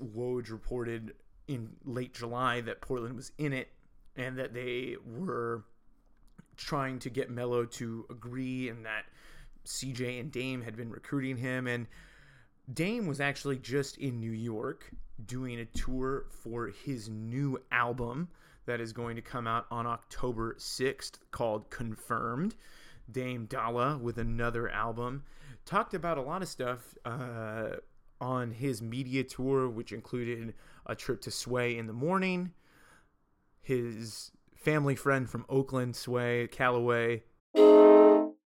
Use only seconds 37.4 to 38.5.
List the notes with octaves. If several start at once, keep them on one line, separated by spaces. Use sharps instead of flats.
A3 C4 D#4 G#4